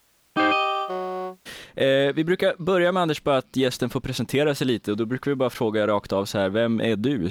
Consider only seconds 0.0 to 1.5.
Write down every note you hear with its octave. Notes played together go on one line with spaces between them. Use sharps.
D#4 G4 C5
D#5
F#3